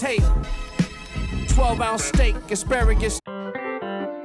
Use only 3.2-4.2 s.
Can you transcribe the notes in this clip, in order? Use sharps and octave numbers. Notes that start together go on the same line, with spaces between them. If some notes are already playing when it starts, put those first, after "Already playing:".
G3 C5
B4
C4 G4
A4
G3 F4
D4